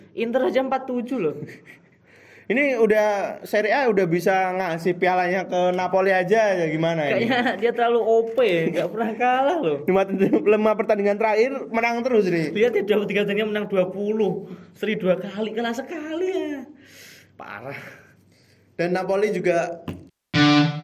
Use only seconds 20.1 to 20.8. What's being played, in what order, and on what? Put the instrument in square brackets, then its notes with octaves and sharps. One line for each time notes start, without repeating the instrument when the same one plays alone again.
[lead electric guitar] D3